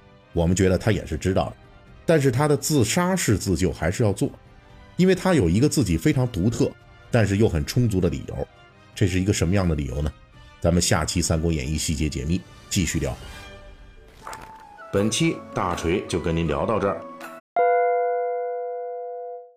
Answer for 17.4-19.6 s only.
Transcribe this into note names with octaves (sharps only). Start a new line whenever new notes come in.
B4 F5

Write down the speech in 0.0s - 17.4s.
我们觉得他也是知道的。但是他的自杀式自救还是要做，因为他有一个自己非常独特，但是又很充足的理由。这是一个什么样的理由呢？咱们下期《三国演义》细节解密继续聊。本期大锤就跟您聊到这儿，